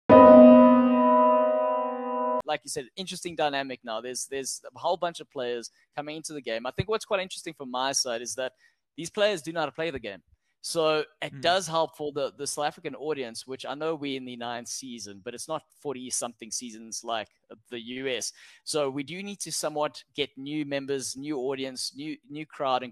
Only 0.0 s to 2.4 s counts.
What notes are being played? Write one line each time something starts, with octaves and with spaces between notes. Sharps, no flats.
B3 C4 B4 D#5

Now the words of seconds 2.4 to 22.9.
Like you said, interesting dynamic. Now there's there's a whole bunch of players coming into the game. I think what's quite interesting from my side is that these players do know how to play the game. So it mm. does help for the, the South African audience, which I know we're in the ninth season, but it's not 40 something seasons like the US. So we do need to somewhat get new members, new audience, new new crowd and